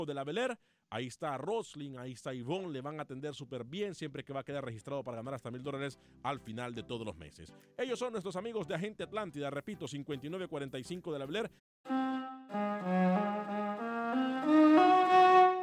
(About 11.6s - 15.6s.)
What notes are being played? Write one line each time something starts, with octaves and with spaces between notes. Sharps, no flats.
C4
G#3
F#3
G#3
G#3
A#3
C4
D#4
F#4
F#4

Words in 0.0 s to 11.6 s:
de la Beler Ahí está Roslin, ahí está Ivonne, le van a atender súper bien siempre que va a quedar registrado para ganar hasta mil dólares al final de todos los meses. Ellos son nuestros amigos de Agente Atlántida, repito, 5945 de la Blair,